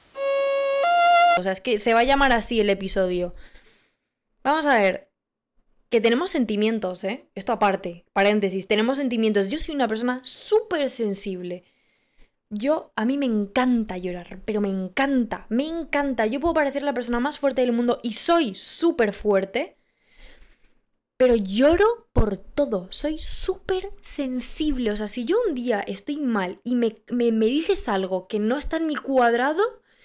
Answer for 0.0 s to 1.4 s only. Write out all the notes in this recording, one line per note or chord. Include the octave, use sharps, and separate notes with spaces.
C#5
F5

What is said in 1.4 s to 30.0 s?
O sea, es que se va a llamar así el episodio. Vamos a ver, que tenemos sentimientos, ¿eh? Esto aparte, paréntesis, tenemos sentimientos. Yo soy una persona súper sensible. Yo, a mí me encanta llorar, pero me encanta, me encanta. Yo puedo parecer la persona más fuerte del mundo y soy súper fuerte, pero lloro por todo, soy súper sensible. O sea, si yo un día estoy mal y me, me, me dices algo que no está en mi cuadrado,